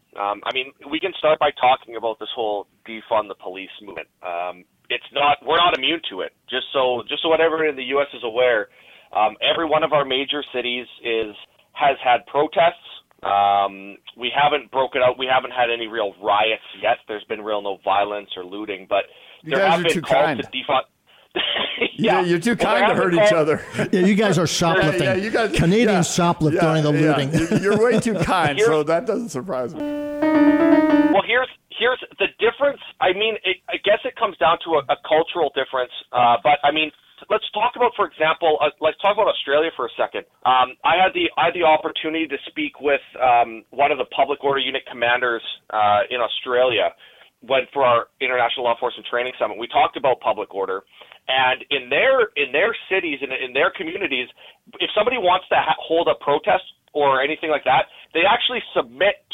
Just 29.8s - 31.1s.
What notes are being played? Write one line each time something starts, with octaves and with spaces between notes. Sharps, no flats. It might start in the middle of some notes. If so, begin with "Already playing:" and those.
Already playing: D4
D#4
D4
D#4
E4
D#4
D4